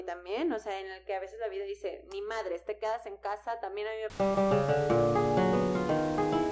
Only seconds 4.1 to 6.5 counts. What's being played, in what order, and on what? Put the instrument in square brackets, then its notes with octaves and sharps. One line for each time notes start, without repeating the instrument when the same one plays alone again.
[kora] G3
G3
C#3
D3
A#2
G#4
F#3
B3
F4
D#3
G#4
E4